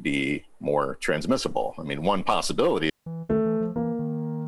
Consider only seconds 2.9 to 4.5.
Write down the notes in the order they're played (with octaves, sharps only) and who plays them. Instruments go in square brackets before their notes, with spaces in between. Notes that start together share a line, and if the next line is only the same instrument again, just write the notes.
[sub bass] E3
[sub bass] D#3 [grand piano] A3
[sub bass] E3
F3
[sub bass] E3 [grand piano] A#3
[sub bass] D#3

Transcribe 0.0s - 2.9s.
be more transmissible. I mean, one possibility